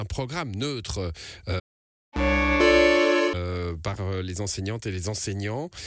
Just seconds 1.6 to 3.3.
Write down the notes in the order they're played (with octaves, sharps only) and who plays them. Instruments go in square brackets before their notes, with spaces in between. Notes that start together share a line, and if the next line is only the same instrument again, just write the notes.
[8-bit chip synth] C2 [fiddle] D4 C#5
[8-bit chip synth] F4 A4 D5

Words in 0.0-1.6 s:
un programme neutre